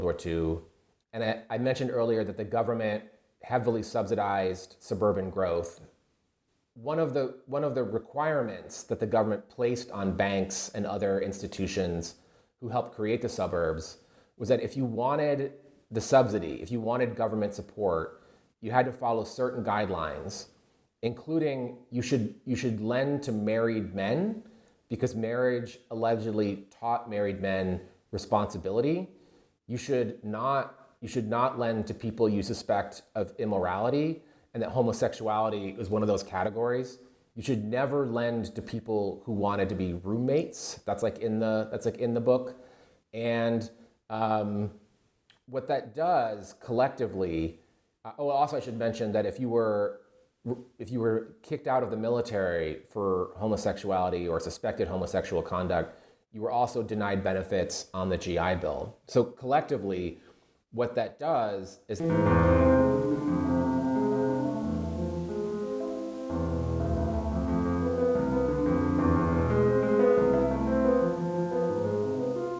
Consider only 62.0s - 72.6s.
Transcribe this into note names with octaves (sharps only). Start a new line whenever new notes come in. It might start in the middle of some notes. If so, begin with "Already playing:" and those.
Already playing: E3
G#2
E2
C4
C3
G#3
D3
D3
F2
C3
C3
C3
G#3
C3
D4
A3
E2
A3
F3
F3
G#3
G#3
C4
E4
E4
C4
E2
B2
E2
D2
D2
A3
F2
F2
F2
B3
B3
C2
B3
D3
F2
D3
E2
E2
B2
G#3
C4
G#3
B3
C2
E4
A3
C4
B3
F3
F3
F3
B3
G#2
G#3
C3
B3
F4